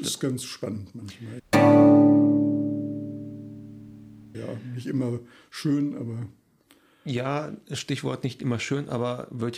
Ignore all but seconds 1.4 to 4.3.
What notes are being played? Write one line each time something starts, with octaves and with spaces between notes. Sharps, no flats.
A2 D3 G3 B3 C#4 D4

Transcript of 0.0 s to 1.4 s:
das ist ganz spannend manchmal.